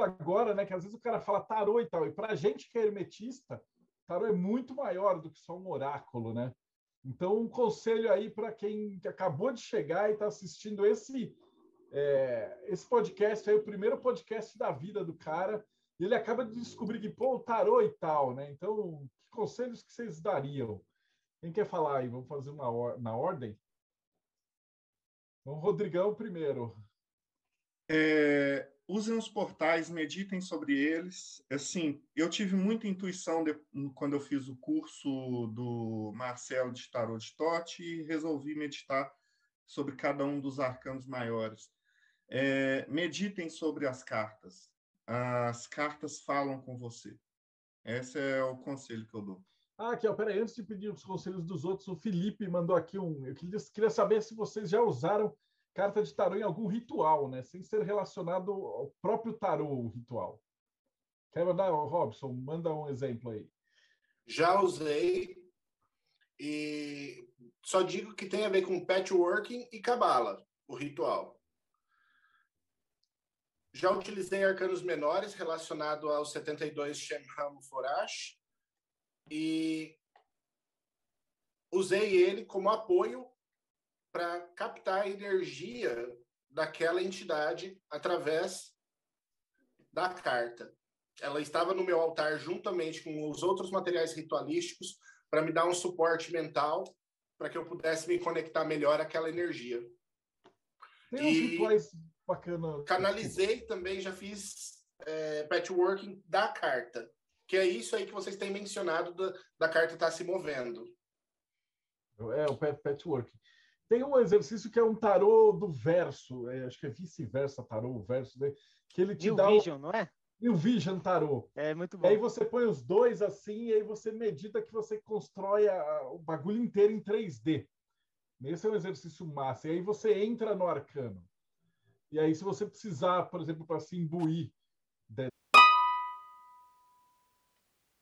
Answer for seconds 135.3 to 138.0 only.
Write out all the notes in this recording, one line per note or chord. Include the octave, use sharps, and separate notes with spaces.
B5 D#6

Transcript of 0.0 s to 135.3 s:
agora, né? Que às vezes o cara fala tarô e tal. E para a gente que é hermetista, tarô é muito maior do que só um oráculo, né? Então, um conselho aí para quem acabou de chegar e está assistindo esse é, esse podcast aí, o primeiro podcast da vida do cara, e ele acaba de descobrir que, pô, o tarô e tal, né? Então, que conselhos que vocês dariam? Quem quer falar aí? Vamos fazer uma or na ordem? Vamos, Rodrigão primeiro. É, usem os portais, meditem sobre eles. Assim, eu tive muita intuição de, quando eu fiz o curso do Marcelo de Tarot de Tote e resolvi meditar sobre cada um dos arcanos maiores. É, meditem sobre as cartas. As cartas falam com você. Esse é o conselho que eu dou. Ah, aqui, ó, peraí, antes de pedir os conselhos dos outros, o Felipe mandou aqui um. Eu queria, queria saber se vocês já usaram carta de tarô em algum ritual, né? Sem ser relacionado ao próprio tarô, o ritual. Quer mandar, Robson? Manda um exemplo aí. Já usei e só digo que tem a ver com patchworking e cabala, o ritual. Já utilizei arcanos menores relacionado aos 72 Shemham Forash e usei ele como apoio para captar a energia daquela entidade através da carta. Ela estava no meu altar juntamente com os outros materiais ritualísticos para me dar um suporte mental para que eu pudesse me conectar melhor àquela energia. Tem uns rituais bacanas. Canalizei também, já fiz é, patchworking da carta, que é isso aí que vocês têm mencionado da, da carta estar tá se movendo. É, o patchworking. Tem um exercício que é um tarô do verso, é, acho que é vice-versa tarô, verso, né? que ele te New dá Vision, o... não é? New Vision tarô. É muito bom. E aí você põe os dois assim, e aí você medita que você constrói a, o bagulho inteiro em 3D. Esse é um exercício massa. E aí você entra no arcano. E aí, se você precisar, por exemplo, para se imbuir de,